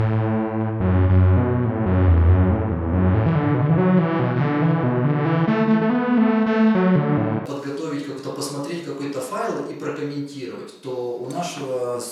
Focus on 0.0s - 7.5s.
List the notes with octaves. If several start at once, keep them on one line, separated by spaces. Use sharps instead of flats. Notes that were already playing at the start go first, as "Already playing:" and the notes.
Already playing: A2
F#2
F#2
B2
A2
F#2
E2
F#2
A2
E2
F#2
A2
E3
D3
B2
D3
E3
F#3
E3
B2
B2
D3
E3
B2
D3
E3
A3
A3
A3
B3
A3
A3
F#3
D3
A2